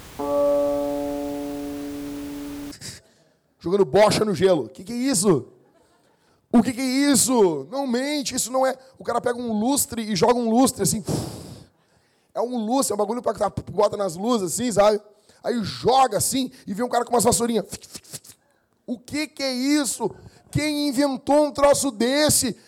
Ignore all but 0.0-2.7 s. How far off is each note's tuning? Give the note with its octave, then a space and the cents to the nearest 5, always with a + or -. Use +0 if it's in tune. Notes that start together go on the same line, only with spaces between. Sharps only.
D3 -40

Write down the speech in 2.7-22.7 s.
jogando bocha no gelo. O que, que é isso? O que, que é isso? Não mente, isso não é. O cara pega um lustre e joga um lustre assim. É um lustre, é um bagulho para bota nas luzes assim, sabe? Aí joga assim e vê um cara com umas vassourinhas. O que, que é isso? Quem inventou um troço desse?